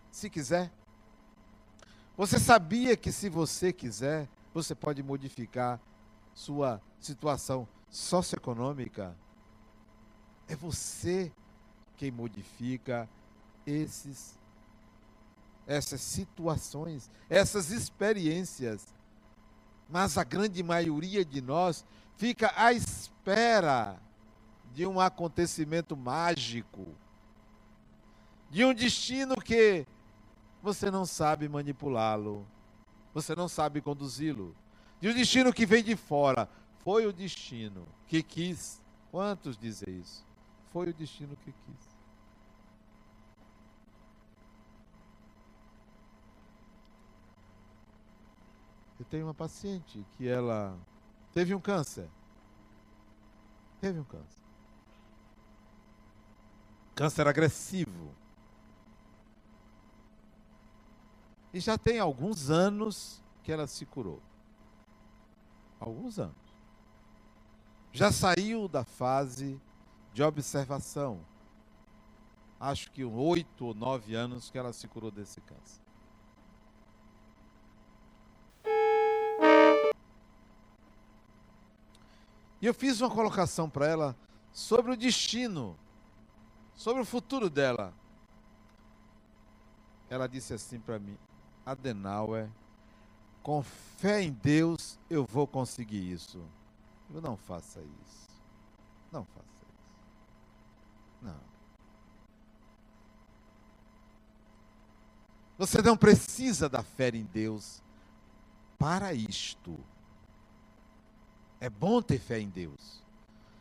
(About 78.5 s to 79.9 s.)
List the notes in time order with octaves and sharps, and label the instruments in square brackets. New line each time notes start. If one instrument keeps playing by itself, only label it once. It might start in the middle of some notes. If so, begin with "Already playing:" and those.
[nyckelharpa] A4 G#5
[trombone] D#4 [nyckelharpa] A4 D5